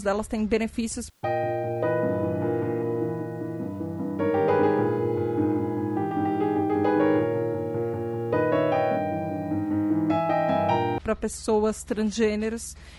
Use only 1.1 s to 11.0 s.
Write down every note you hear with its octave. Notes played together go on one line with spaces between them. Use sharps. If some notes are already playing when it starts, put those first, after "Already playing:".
A#2 D#5 G5
A#2
A#2
E3 B4 D#5
G2
E3
A#2
A#2
A#2
E3
E3
E3
G2
E3
G2
G#2 A#4 C#5
D#3 G4 A#4
G#4 B4
G#2 G#4 B4
A#2
A#2
A#2
G#2
G#2
G#2
E3 G4
G4
G#2
G4
E3 G#4
G#2 G4
G#4
G#2
G#4 B4
D#3 A#4 C#5
A#2
A#2
A#2
A#2
A#2
A#2
D#3 B4 D#5
D#3 C#5 E5
D#3 D#5 G5
G2
E3
E3
G#2
G#2
E3
E3 E5 G#5
E3 D#5 G5
G2 E5 G#5
A#2 G5 A#5